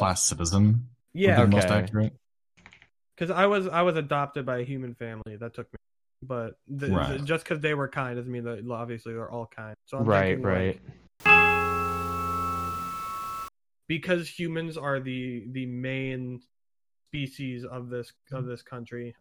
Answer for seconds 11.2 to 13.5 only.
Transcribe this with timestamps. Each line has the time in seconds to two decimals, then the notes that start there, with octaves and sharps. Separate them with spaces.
11.26 F2 G#4 G#5 C#6 E6 E7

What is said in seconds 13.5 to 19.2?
because humans are the the main species of this of this country.